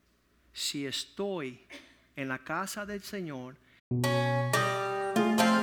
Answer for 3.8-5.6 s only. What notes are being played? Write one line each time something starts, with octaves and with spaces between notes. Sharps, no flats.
B2
C#4
G3 D#6 A#6
A3 F4 G#4
F3 C4 F5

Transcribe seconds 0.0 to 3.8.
Si estoy en la casa del Señor